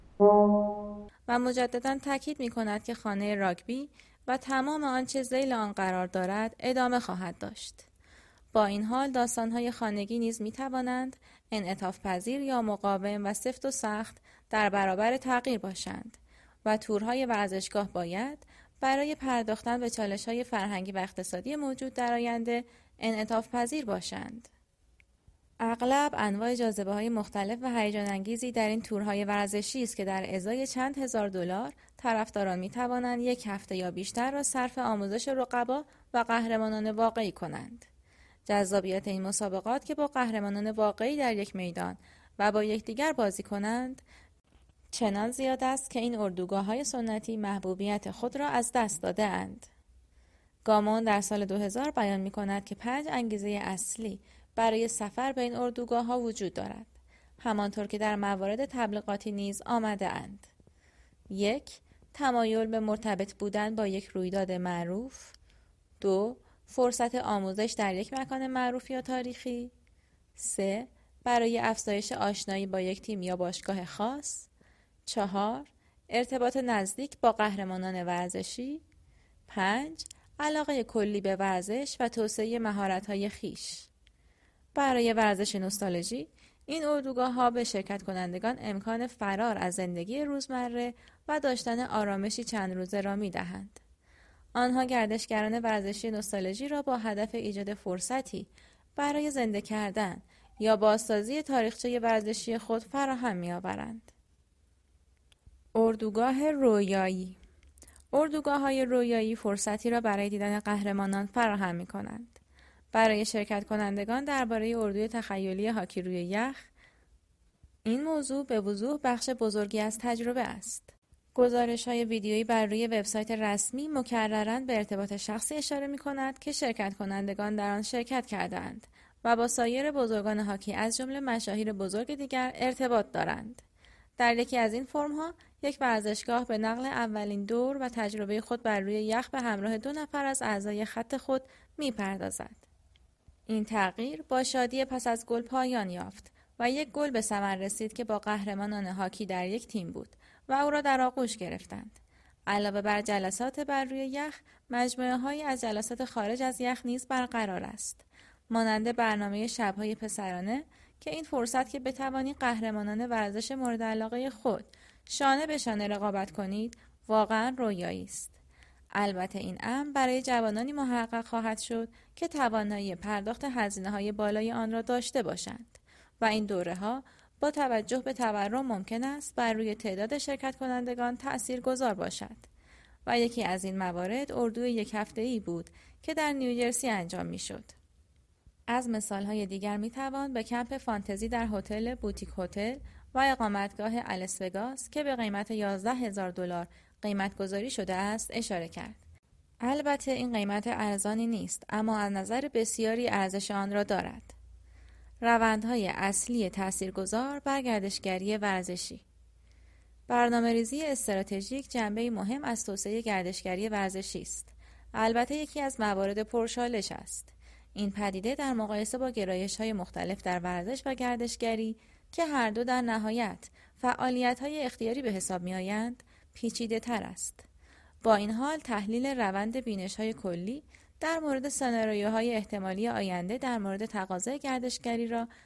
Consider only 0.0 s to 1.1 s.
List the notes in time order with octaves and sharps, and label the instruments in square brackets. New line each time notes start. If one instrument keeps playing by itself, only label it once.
[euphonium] G#3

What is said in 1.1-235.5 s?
و مجددا تاکید می کند که خانه راگبی و تمام آنچه زیل آن قرار دارد ادامه خواهد داشت. با این حال داستانهای خانگی نیز می توانند انعطاف پذیر یا مقاوم و سفت و سخت در برابر تغییر باشند و تورهای ورزشگاه باید برای پرداختن به چالش های فرهنگی و اقتصادی موجود در آینده انعطاف پذیر باشند. اغلب انواع جاذبه های مختلف و هیجان انگیزی در این تورهای ورزشی است که در ازای چند هزار دلار طرفداران می توانند یک هفته یا بیشتر را صرف آموزش رقبا و قهرمانان واقعی کنند. جذابیت این مسابقات که با قهرمانان واقعی در یک میدان و با یکدیگر بازی کنند چنان زیاد است که این اردوگاه های سنتی محبوبیت خود را از دست داده اند. گامون در سال 2000 بیان می کند که پنج انگیزه اصلی برای سفر به این اردوگاه ها وجود دارد. همانطور که در موارد تبلیغاتی نیز آمده اند. یک تمایل به مرتبط بودن با یک رویداد معروف دو فرصت آموزش در یک مکان معروف یا تاریخی سه برای افزایش آشنایی با یک تیم یا باشگاه خاص چهار ارتباط نزدیک با قهرمانان ورزشی پنج علاقه کلی به ورزش و توسعه مهارت‌های خیش برای ورزش نوستالژی این اردوگاه ها به شرکت کنندگان امکان فرار از زندگی روزمره و داشتن آرامشی چند روزه را می دهند. آنها گردشگران ورزشی نوستالژی را با هدف ایجاد فرصتی برای زنده کردن یا بازسازی تاریخچه ورزشی خود فراهم می آورند. اردوگاه رویایی اردوگاه های رویایی فرصتی را برای دیدن قهرمانان فراهم می کنند. برای شرکت کنندگان درباره اردوی تخیلی هاکی روی یخ این موضوع به وضوح بخش بزرگی از تجربه است. گزارش های ویدیویی بر روی وبسایت رسمی مکررن به ارتباط شخصی اشاره می کند که شرکت کنندگان در آن شرکت کردند و با سایر بزرگان هاکی از جمله مشاهیر بزرگ دیگر ارتباط دارند. در یکی از این فرمها یک ورزشگاه به نقل اولین دور و تجربه خود بر روی یخ به همراه دو نفر از اعضای خط خود می‌پردازد. این تغییر با شادی پس از گل پایان یافت و یک گل به ثمر رسید که با قهرمانان هاکی در یک تیم بود و او را در آغوش گرفتند. علاوه بر جلسات بر روی یخ، مجموعه های از جلسات خارج از یخ نیز برقرار است. مانند برنامه شبهای پسرانه که این فرصت که بتوانی قهرمانان ورزش مورد علاقه خود شانه به شانه رقابت کنید واقعا رویایی است. البته این امر برای جوانانی محقق خواهد شد که توانایی پرداخت هزینه های بالای آن را داشته باشند و این دوره ها با توجه به تورم ممکن است بر روی تعداد شرکت کنندگان تأثیر گذار باشد و یکی از این موارد اردوی یک هفته ای بود که در نیوجرسی انجام می شد. از مثال های دیگر می توان به کمپ فانتزی در هتل بوتیک هتل و اقامتگاه السوگاس که به قیمت 11 هزار دلار قیمت گذاری شده است اشاره کرد. البته این قیمت ارزانی نیست اما از نظر بسیاری ارزش آن را دارد. روندهای اصلی تاثیرگذار بر گردشگری ورزشی برنامه ریزی استراتژیک جنبه مهم از توسعه گردشگری ورزشی است. البته یکی از موارد پرشالش است. این پدیده در مقایسه با گرایش های مختلف در ورزش و گردشگری که هر دو در نهایت فعالیت های اختیاری به حساب می آیند پیچیده تر است. با این حال تحلیل روند بینش های کلی در مورد سناریوهای احتمالی آینده در مورد تقاضای گردشگری را